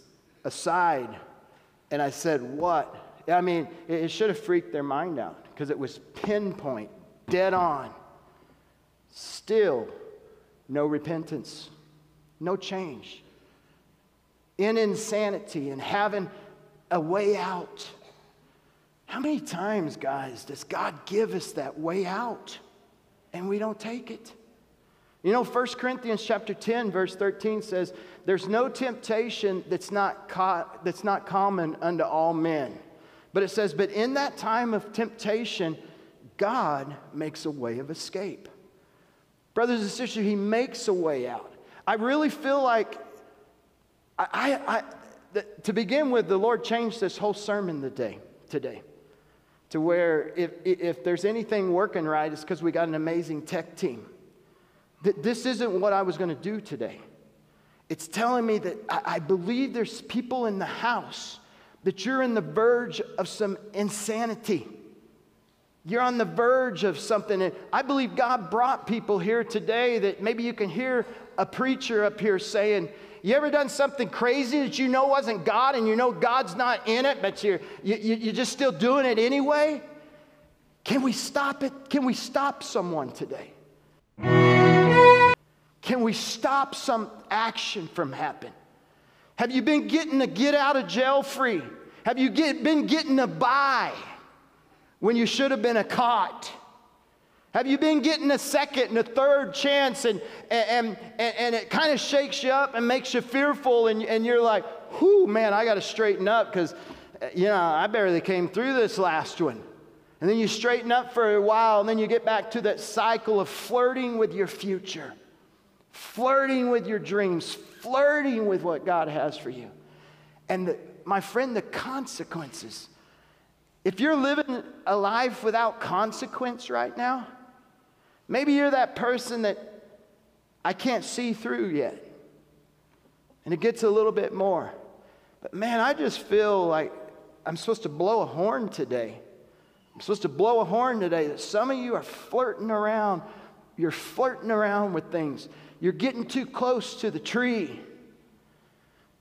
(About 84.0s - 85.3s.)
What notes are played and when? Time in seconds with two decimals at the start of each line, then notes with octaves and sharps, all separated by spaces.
84.22 B2 E3 F#4
84.91 B4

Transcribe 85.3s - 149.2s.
Can we stop some action from happening? Have you been getting a get out of jail free? Have you get, been getting a buy when you should have been a caught? Have you been getting a second and a third chance and, and, and, and it kind of shakes you up and makes you fearful and, and you're like, whoo, man, I got to straighten up because, you know, I barely came through this last one. And then you straighten up for a while and then you get back to that cycle of flirting with your future flirting with your dreams, flirting with what God has for you. And the, my friend, the consequences. If you're living a life without consequence right now, maybe you're that person that I can't see through yet. And it gets a little bit more. But man, I just feel like I'm supposed to blow a horn today. I'm supposed to blow a horn today that some of you are flirting around. You're flirting around with things. You're getting too close to the tree.